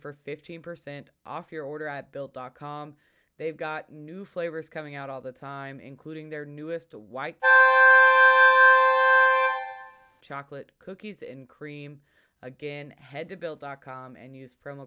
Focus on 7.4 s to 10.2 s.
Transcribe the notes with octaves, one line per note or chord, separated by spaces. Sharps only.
C5 G5 A5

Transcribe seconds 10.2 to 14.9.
chocolate cookies and cream. Again, head to built.com and use promo